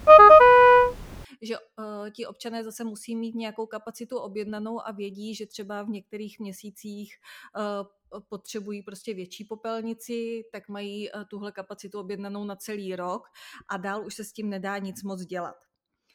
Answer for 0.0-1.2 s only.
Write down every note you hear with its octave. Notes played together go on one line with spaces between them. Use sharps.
D#5
G#4
D#5
B4